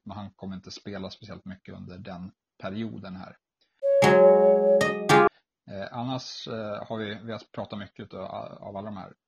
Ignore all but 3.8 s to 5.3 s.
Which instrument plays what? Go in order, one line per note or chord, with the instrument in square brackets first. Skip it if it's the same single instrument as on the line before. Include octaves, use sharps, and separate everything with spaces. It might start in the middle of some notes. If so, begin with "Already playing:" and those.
[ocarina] C#5
[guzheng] F#3 G#3
D#5
G#3 F4 G4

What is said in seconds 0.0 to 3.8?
men han kommer inte spela speciellt mycket under den perioden här.